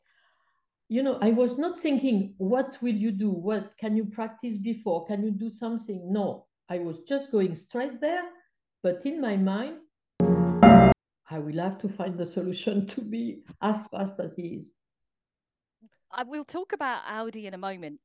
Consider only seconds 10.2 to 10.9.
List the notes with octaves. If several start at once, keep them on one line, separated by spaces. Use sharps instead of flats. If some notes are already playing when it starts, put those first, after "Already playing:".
Already playing: F2 C#3 F#3 A#3
C2 C3 F#3 F5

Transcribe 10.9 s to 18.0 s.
I will have to find the solution to be as fast as he is. I will talk about Audi in a moment.